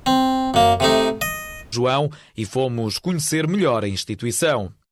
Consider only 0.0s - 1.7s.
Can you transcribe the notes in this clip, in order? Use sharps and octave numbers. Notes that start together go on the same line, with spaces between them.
C4
F#2 A#3
C3 A3 D#4
D#5